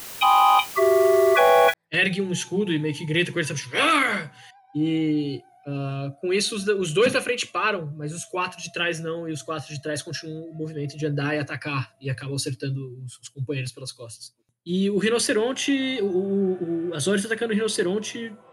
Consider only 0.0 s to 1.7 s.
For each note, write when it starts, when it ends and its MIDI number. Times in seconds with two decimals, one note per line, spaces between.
0.21 0.59 79
0.21 0.59 80
0.21 0.59 83
0.21 0.59 84
0.21 0.59 87
0.77 1.34 66
0.77 1.34 67
0.77 1.34 76
1.37 1.68 71
1.37 1.68 73
1.37 1.68 76
1.37 1.68 79
1.37 1.68 80
1.37 1.68 85